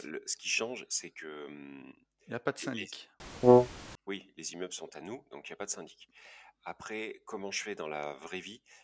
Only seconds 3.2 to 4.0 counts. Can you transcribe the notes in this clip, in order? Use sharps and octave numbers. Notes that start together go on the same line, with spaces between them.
B2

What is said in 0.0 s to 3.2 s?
le- ce qui change, c'est que, hum, Il n'y a pas de les- syndic.